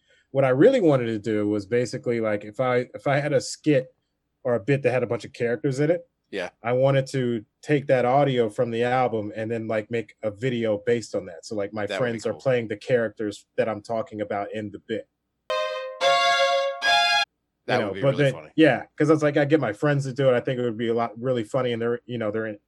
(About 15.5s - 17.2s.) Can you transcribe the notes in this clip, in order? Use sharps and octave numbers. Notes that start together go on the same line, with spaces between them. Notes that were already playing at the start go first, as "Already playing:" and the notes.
Already playing: C5 D#5
C#5 F5
F5 G#5